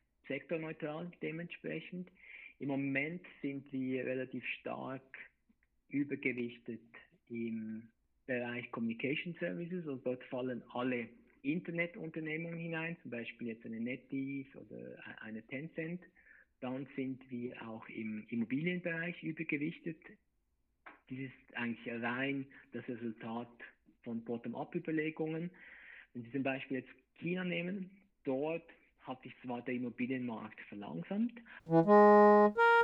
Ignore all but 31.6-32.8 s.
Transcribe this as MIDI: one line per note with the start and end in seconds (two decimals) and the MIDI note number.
31.69 31.80 52
31.85 32.46 56
32.58 32.81 70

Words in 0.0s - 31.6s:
sektorneutral dementsprechend. Im Moment sind wir relativ stark übergewichtet im Bereich Communication Services und dort fallen alle Internetunternehmungen hinein, zum Beispiel jetzt eine NetEase oder eine Tencent. Dann sind wir auch im Immobilienbereich übergewichtet dies ist eigentlich rein das Resultat von Bottom-up-Überlegungen. Wenn Sie zum Beispiel jetzt China nehmen, dort hat sich zwar der Immobilienmarkt verlangsamt,